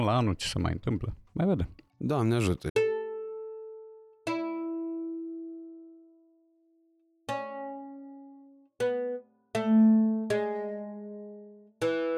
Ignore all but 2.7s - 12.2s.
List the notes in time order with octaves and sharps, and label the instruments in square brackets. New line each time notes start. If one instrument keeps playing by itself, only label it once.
[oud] A4
E4
C#4
B3
A3
G#3
E3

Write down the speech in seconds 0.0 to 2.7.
la anul ce se mai întâmplă. Mai vedem. Doamne ajută.